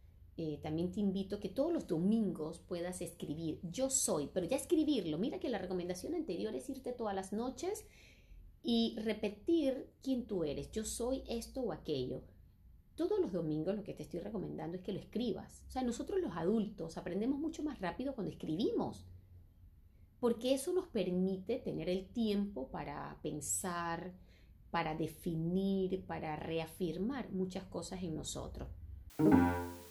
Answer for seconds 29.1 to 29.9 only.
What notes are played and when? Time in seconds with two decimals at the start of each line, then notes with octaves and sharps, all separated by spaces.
29.19 D#3
29.25 G#3
29.32 F2